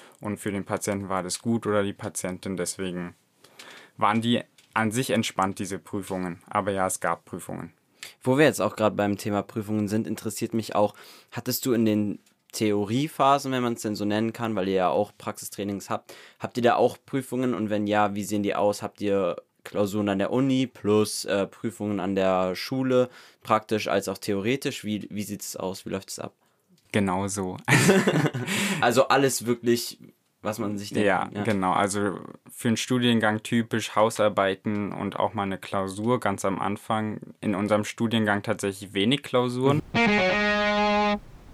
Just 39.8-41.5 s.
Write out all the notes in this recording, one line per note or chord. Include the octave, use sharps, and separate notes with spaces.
A#3
G#3
F#3
G#3